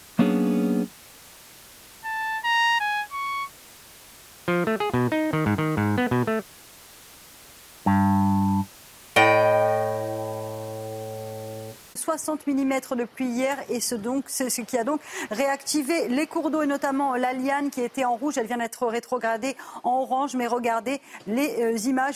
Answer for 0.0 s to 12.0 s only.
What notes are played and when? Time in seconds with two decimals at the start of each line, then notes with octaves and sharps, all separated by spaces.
0.19 F#3 A#3 B3 C#4 D4 G#4
2.05 A5
2.45 A#5
2.80 G#5
3.12 C#6
4.48 F3
4.67 A3
4.80 G#4
4.94 B2
5.12 D#4
5.33 D#3
5.46 G#2
5.58 D#3
5.77 G#2
5.98 B3
6.11 B2
6.27 A3
7.86 G2
9.16 A2 D#5 G5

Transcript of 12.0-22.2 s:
60 mm de pluie hier et ce, donc, ce qui a donc réactivé les cours d'eau et notamment la Liane qui était en rouge. Elle vient d'être rétrogradée en orange. Mais regardez les euh, images.